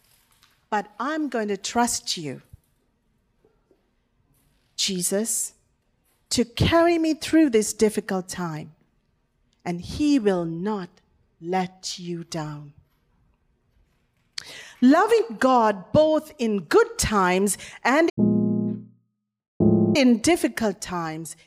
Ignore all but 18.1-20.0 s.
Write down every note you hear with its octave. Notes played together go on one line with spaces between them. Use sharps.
A#2 F3 G#3 B3
A2 F3 G#3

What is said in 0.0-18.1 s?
but I'm going to trust you. Jesus, to carry me through this difficult time, and He will not let you down. Loving God both in good times and